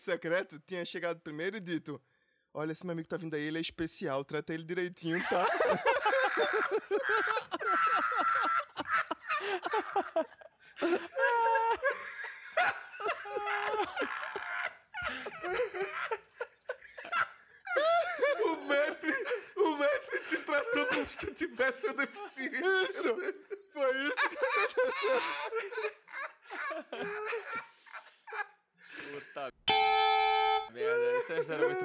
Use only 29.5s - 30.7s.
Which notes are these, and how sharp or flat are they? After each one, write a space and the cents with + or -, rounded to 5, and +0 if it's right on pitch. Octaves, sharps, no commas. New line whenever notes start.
A4 -25 G5 +0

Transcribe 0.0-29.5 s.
secreto tinha chegado primeiro e dito: Olha, esse meu amigo tá vindo aí, ele é especial, trata ele direitinho, tá? O mestre, o mestre te tratou como se tu tivesse uma deficiência. Isso! Foi isso que Puta